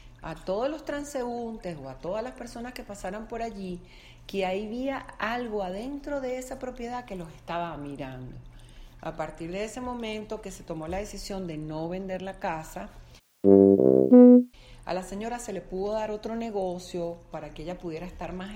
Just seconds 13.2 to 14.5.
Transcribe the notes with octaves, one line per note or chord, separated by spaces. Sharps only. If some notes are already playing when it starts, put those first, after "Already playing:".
G2
C2
B3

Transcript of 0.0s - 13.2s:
a todos los transeúntes o a todas las personas que pasaran por allí que ahí había algo adentro de esa propiedad que los estaba mirando. A partir de ese momento que se tomó la decisión de no vender la casa,